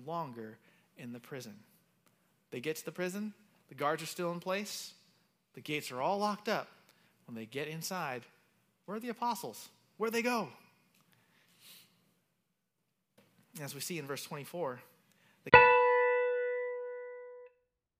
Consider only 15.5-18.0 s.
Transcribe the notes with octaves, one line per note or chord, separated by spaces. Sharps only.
B4 A5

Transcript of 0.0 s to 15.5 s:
longer in the prison. They get to the prison, the guards are still in place, the gates are all locked up. When they get inside, where are the apostles? Where'd they go? As we see in verse 24, the